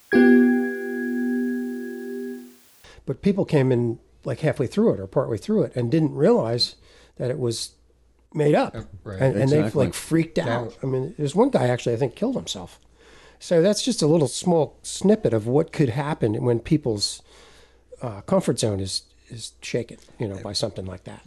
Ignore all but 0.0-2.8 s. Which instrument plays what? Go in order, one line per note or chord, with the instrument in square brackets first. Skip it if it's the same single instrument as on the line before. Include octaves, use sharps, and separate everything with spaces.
[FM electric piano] B3 F4 G4 G#6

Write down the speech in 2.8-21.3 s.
But people came in like halfway through it or partway through it and didn't realize that it was made up, Uh, right. and, and they like freaked That- out. I mean, there's one guy actually I think killed himself. So that's just a little small snippet of what could happen when people's uh, comfort zone is is shaken, you know, by something like that.